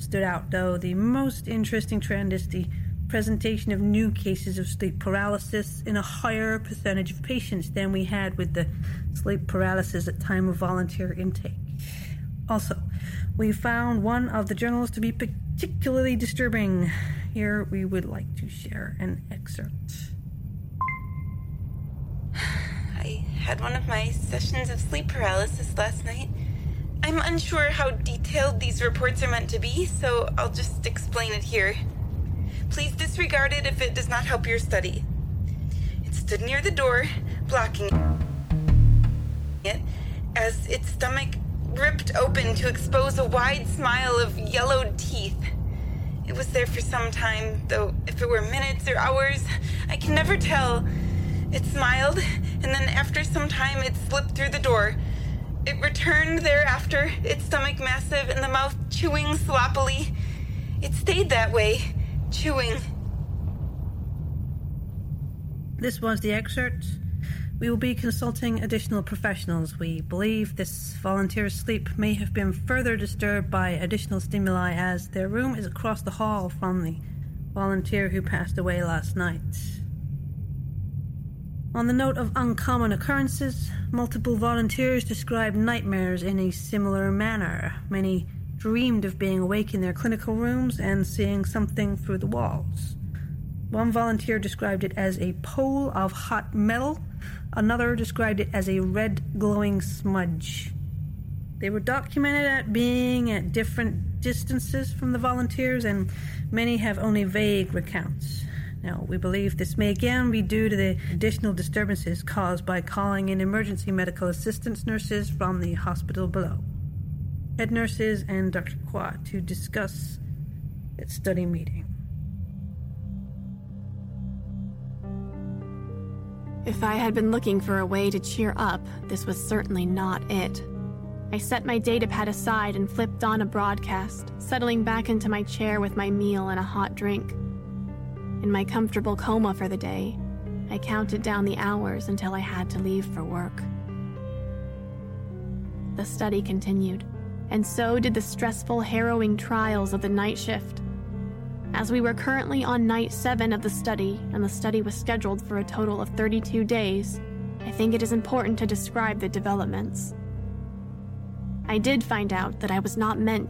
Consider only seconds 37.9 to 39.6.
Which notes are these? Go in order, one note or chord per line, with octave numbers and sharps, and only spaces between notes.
D#2 D3
C#2
D#3
D1
D2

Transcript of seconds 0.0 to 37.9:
stood out, though. The most interesting trend is the presentation of new cases of sleep paralysis in a higher percentage of patients than we had with the sleep paralysis at time of volunteer intake. Also, we found one of the journals to be particularly disturbing. Here we would like to share an excerpt. I had one of my sessions of sleep paralysis last night. I'm unsure how detailed these reports are meant to be, so I'll just explain it here. Please disregard it if it does not help your study. It stood near the door, blocking